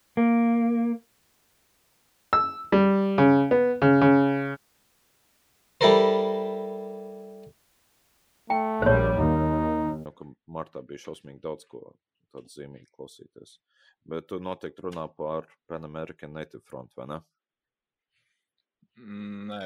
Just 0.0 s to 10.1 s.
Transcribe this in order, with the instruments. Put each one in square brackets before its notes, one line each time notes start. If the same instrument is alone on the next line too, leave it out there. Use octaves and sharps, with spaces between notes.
[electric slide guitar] A#3
[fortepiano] E6
G3
C#3
B3
C#3
C#3
[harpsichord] G3 E4 G4 A4 A#4 C5
[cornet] A3 [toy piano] G5
[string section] A#1 G3 [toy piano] C5 C#5
[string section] D#2 [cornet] D#4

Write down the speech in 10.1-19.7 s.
jau, ka martā bija šausmīgi daudz ko tādu zīmīgu klausīties. Bet tu noteikti runā par Pan American Native Front, vai ne? Nē,